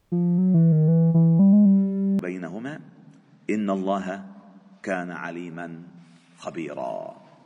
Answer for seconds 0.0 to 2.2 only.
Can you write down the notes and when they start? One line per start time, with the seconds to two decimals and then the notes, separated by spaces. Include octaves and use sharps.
0.12 F3
0.38 F#3
0.54 E3
0.72 D#3
0.88 E3
1.14 E3
1.39 G3
1.53 G#3
1.65 G3